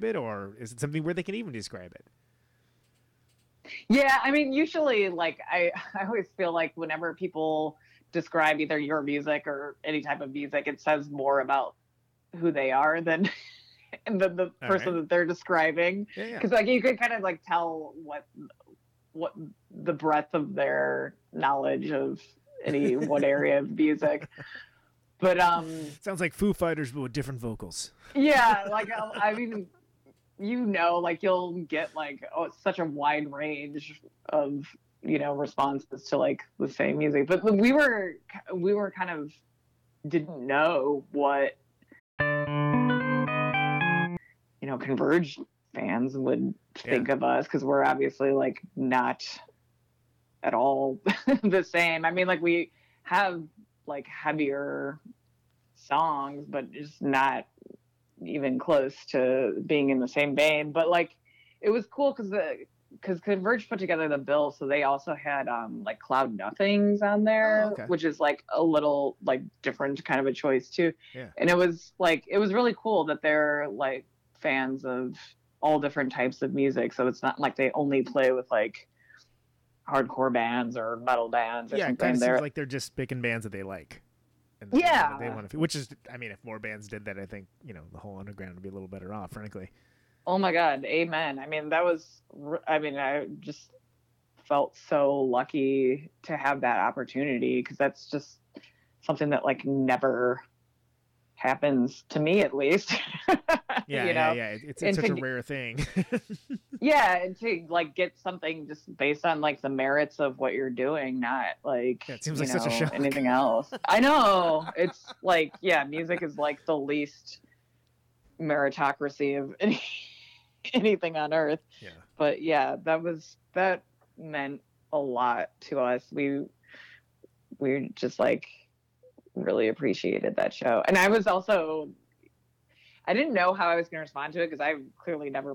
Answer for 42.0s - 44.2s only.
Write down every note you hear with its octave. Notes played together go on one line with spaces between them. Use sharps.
D3 D5
D3
B3
B4
D3 C5
B3 D#5
D3 G5
F3 G#5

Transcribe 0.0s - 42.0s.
it, or is it something where they can even describe it? Yeah, I mean, usually, like I, I always feel like whenever people describe either your music or any type of music, it says more about who they are than and the, the person right. that they're describing. Yeah, yeah. Because like you could kind of like tell what what the breadth of their knowledge of any one area of music. But um, Sounds like Foo Fighters, but with different vocals. yeah, like I, I mean, you know, like you'll get like oh, such a wide range of you know responses to like the same music. But we were we were kind of didn't know what